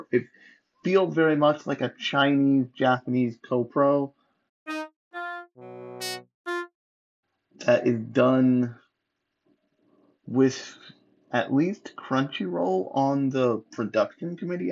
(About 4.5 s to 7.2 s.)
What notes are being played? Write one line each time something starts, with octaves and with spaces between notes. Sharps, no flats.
D#4
F4
B2 F#3
F#4
F4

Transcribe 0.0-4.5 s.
It feels very much like a Chinese Japanese co-pro